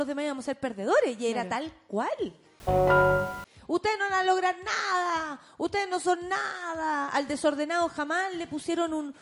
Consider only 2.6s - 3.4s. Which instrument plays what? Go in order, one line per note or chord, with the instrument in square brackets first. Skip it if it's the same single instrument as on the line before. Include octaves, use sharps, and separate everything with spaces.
[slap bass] G1 [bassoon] F#3
[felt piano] B5 F6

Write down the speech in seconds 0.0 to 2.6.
los demás íbamos a ser perdedores. Y era Claro. tal cual.